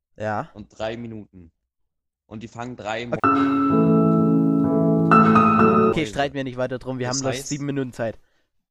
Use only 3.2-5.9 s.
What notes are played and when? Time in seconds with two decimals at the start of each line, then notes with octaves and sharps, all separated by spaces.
3.23 C#3 E6
3.70 E3 A3
4.17 C#3
4.64 E3 A3
5.11 A2 E6
5.35 D#6
5.59 F#3 A3 E6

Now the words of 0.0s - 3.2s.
Ja. und drei Minuten. Und die fangen drei Mäuse.